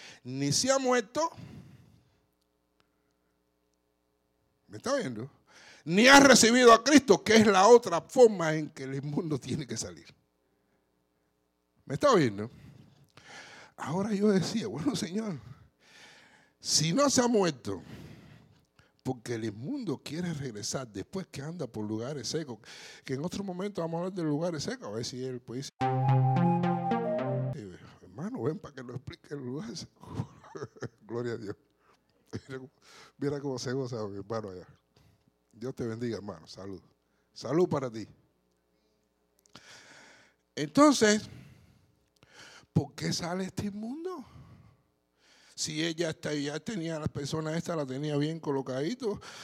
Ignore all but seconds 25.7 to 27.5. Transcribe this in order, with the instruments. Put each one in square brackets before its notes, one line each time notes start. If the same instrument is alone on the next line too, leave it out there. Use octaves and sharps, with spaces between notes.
[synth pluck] C3 [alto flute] G5
[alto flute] G#5
[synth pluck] C3
[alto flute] G5
[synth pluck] F3
[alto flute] G#5
[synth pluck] F3 [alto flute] G5
[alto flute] G5
[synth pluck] A#3
[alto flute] D#5
[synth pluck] C3
[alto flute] D5